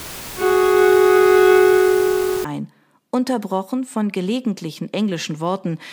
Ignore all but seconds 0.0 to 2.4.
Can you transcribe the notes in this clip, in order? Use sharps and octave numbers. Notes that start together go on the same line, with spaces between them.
F#4 G#4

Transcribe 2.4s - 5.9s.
ein, unterbrochen von gelegentlichen englischen Worten,